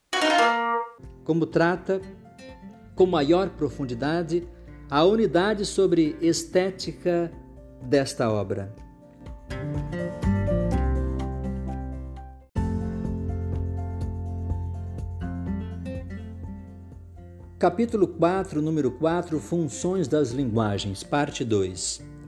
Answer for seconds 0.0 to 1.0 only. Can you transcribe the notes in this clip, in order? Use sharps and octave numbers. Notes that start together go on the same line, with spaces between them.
F#4
D#4
F4
A#3